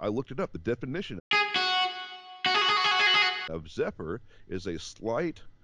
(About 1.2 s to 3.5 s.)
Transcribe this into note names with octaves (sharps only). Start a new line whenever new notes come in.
G#4
F#4
F#4
G#4
F#4
G#4
F#4
G#4
F#4
G#4
F#4
G#4
F#4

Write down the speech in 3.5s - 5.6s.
of Zephyr is a slight